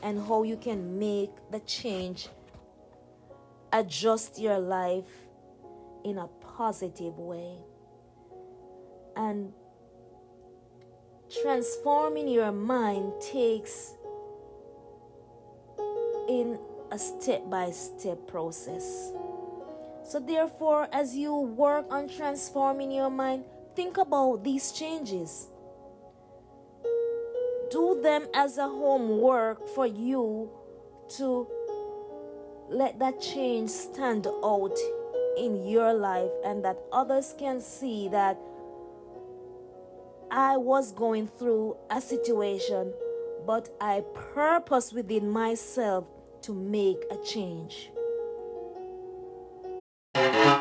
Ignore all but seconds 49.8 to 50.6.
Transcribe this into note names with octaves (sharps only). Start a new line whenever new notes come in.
B2
G#2
C#3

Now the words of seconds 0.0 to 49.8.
and how you can make the change adjust your life in a positive way. And transforming your mind takes in a step by step process. So, therefore, as you work on transforming your mind, think about these changes do them as a homework for you to let that change stand out in your life and that others can see that I was going through a situation, but I purpose within myself to make a change.